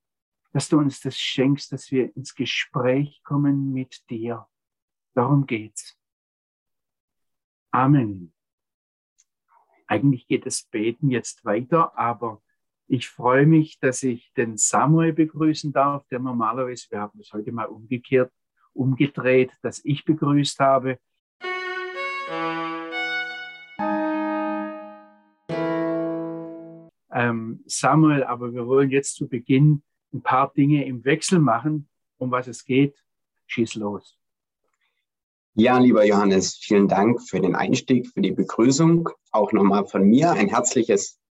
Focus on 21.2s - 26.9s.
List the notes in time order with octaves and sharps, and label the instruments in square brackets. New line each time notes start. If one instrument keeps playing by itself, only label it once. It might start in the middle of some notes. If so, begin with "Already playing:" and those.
[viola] F#4
C#5
E3
F#5
[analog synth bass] G#3 [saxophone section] D#4 [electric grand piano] G#5 A5
[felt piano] E3 [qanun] A3 E4 A#4